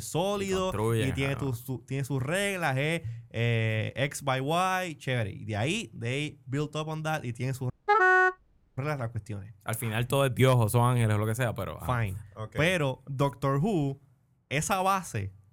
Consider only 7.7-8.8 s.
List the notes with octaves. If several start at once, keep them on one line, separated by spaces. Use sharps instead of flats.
G#4
A4
F#4